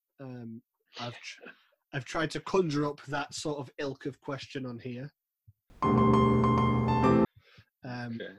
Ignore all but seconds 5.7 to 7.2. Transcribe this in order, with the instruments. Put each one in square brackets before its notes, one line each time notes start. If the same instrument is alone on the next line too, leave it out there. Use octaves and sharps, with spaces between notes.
[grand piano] E1 D2 C3 G3 C6
C6
C6
C6
C6
A5
C3 E3 A3 C4 D6